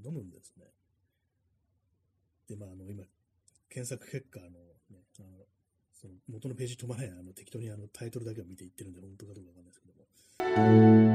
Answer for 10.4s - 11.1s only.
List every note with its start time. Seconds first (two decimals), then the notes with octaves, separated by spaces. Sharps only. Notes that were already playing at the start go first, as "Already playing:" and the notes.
Already playing: E4 F#4 A4
10.56 A2 F#4